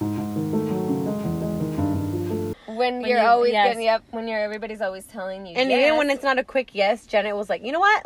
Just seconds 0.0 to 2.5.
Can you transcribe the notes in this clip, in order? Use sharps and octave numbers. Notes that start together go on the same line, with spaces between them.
G#2
G#2
D#3
A3
F#3
C#3
G#3
E2
G#3
D#3
G2
G2
F3
A3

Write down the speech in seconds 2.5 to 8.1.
when when you're you- always yes. getting yep, when you're everybody's always telling you. And yes. even when it's not a quick yes, Janet was like, "You know what?